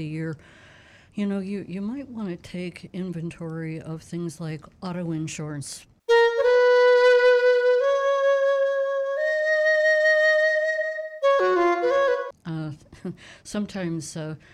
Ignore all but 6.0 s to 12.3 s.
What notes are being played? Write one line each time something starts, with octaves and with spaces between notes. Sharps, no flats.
A#4
C#5
B4
C#5
D#5
C#5
F#4
F4
B4
C#5
B4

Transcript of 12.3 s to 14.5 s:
Uh, sometimes, uh,